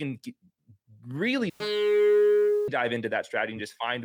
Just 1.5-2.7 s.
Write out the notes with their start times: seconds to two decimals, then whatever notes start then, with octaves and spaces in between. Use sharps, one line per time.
1.60 G#3